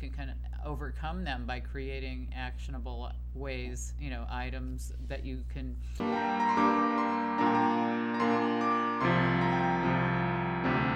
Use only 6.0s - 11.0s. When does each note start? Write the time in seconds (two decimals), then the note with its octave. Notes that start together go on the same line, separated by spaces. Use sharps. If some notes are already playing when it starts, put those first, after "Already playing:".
Already playing: G2 G3 A#3 D4
6.12 G5
6.16 A#5
6.40 A#5
6.49 C6
6.57 G2 G3 A#3 D4 D6
6.98 C6
7.38 A#2 A#3 D4 A#5
7.46 G5
7.55 A#5
8.14 A#5
8.20 A#2 A#3 D4 C6
8.61 D6
9.01 C2 C3 F3 C6
9.41 A#5
9.52 G5
9.63 A#5
9.83 C2 C3 F3
10.64 D2 C3 G3 C4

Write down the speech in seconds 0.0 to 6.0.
can kind of overcome them by creating actionable ways, you know, items that you can